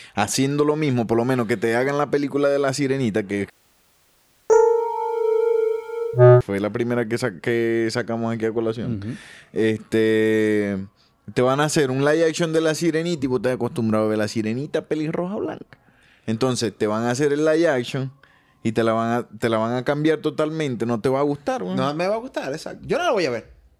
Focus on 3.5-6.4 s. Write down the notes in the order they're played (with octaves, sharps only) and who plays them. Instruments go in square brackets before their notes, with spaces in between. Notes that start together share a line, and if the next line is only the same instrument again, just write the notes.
[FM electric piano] A4 A#4
[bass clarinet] B2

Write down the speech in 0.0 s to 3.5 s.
Haciendo lo mismo, por lo menos que te hagan la película de La Sirenita, que